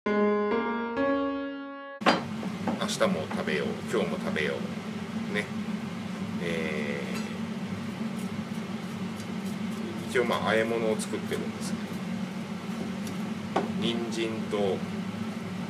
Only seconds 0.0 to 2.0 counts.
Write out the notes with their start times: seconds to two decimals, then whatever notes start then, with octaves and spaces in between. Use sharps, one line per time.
0.06 G#3
0.51 A#3
0.97 C#4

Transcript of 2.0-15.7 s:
明日も食べよう今日も食べようね。えー、一応まあ和え物を作ってるんですけど人参と